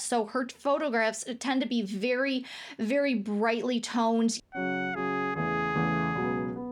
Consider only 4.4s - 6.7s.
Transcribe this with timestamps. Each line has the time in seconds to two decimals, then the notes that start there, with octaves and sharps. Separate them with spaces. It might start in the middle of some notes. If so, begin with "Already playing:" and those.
4.54 C#3 F#3 C#4 F#5
4.95 C#3 F#3 C#4 G#4
5.35 E2 C#3 E3 A3 G#4
5.75 E2 C#3 E3 A3
6.16 C#2 B2 F#3 B3
6.56 B3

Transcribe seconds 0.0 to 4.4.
So her photographs tend to be very, very brightly toned.